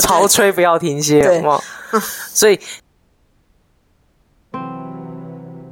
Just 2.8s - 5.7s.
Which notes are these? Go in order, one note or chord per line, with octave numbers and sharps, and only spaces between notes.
C3 E3 F#3 C4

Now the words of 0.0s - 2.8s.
潮吹不要停歇，有没有？所以，